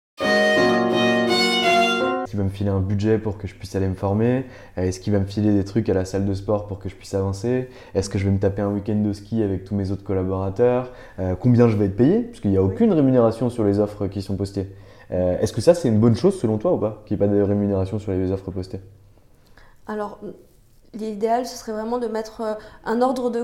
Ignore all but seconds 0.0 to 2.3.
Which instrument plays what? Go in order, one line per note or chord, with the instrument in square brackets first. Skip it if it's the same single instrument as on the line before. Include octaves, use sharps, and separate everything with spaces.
[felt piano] G#3 C#4 F#4 A#4 C#5 [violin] D#5
[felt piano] A#2 F#3 C#4 F4
[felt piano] A#2 F#3 C#4 F4 [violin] D#5
[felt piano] F#3 A#3 F4 [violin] F#5
[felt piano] F#3 A#3 F4 [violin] F5
[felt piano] C4 F#4 C5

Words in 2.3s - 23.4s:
qu'il va me filer un budget pour que je puisse aller me former? Euh, Est-ce qu'il va me filer des trucs à la salle de sport pour que je puisse avancer? Est-ce que je vais me taper un week-end de ski avec tous mes autres collaborateurs? Euh, Combien je vais être payé? Parce qu'il n'y a aucune rémunération sur les offres qui sont postées. Est-ce que ça, c'est une bonne chose selon toi ou pas Qu'il n'y ait pas de rémunération sur les offres postées? Alors, L'idéal, ce serait vraiment de mettre euh, un ordre de